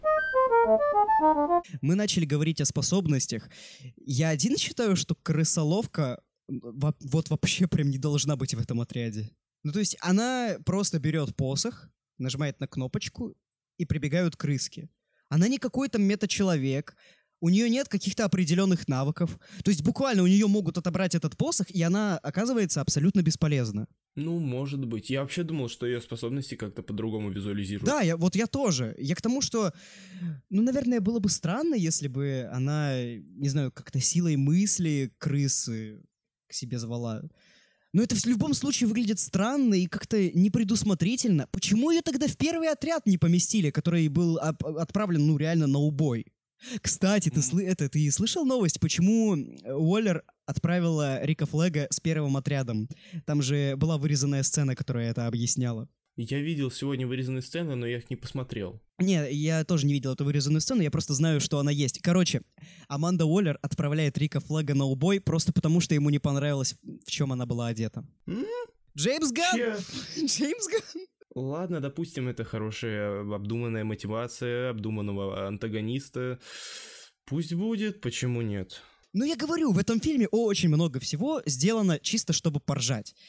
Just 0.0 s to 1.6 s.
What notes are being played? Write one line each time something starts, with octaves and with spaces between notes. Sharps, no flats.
D#5
G6
C5
A#4
A3
D5
G#4
A5
D#4
D4
F4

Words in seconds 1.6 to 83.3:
мы начали говорить о способностях. Я один считаю, что крысоловка во- вот вообще прям не должна быть в этом отряде. Ну, то есть она просто берет посох, нажимает на кнопочку, и прибегают крыски. Она не какой-то мета-человек, у нее нет каких-то определенных навыков. То есть буквально у нее могут отобрать этот посох, и она оказывается абсолютно бесполезна. Ну, может быть. Я вообще думал, что ее способности как-то по-другому визуализируют. Да, я, вот я тоже. Я к тому, что, ну, наверное, было бы странно, если бы она, не знаю, как-то силой мысли крысы к себе звала. Но это в любом случае выглядит странно и как-то непредусмотрительно. Почему ее тогда в первый отряд не поместили, который был отправлен, ну, реально на убой? Кстати, ты, сл- это, ты слышал новость, почему Уоллер отправила Рика Флега с первым отрядом? Там же была вырезанная сцена, которая это объясняла. Я видел сегодня вырезанные сцены, но я их не посмотрел. Не, я тоже не видел эту вырезанную сцену, я просто знаю, что она есть. Короче, Аманда Уоллер отправляет Рика Флага на убой просто потому, что ему не понравилось, в чем она была одета. М? Джеймс Ганн! Че? Джеймс Ганн! Ладно, допустим, это хорошая обдуманная мотивация обдуманного антагониста. Пусть будет, почему нет? Ну, я говорю, в этом фильме очень много всего сделано чисто, чтобы поржать.